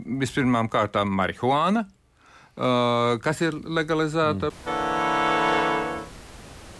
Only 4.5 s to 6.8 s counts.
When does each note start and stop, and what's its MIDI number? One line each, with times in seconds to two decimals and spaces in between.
4.66 6.05 50
4.66 6.05 52
4.66 6.05 58
4.66 6.05 69
4.66 6.05 71
4.66 6.05 73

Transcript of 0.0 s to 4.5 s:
vispirmām kārtām marihuāna, uh, kas ir legalizēta